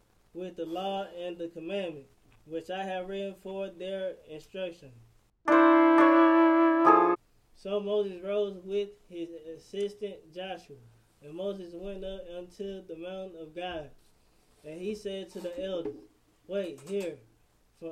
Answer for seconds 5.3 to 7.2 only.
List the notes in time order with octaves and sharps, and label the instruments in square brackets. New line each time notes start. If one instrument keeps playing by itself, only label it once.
[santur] D4 C5 [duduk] E4
[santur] D4 C#5
F3 G#4 A4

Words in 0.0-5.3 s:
with the law and the commandment, which I have written for their instruction.